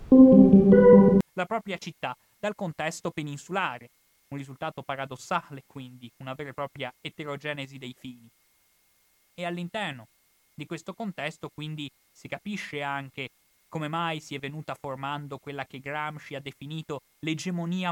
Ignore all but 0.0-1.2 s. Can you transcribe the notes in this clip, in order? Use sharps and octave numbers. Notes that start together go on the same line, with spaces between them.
C4
G3
G3
B4
G3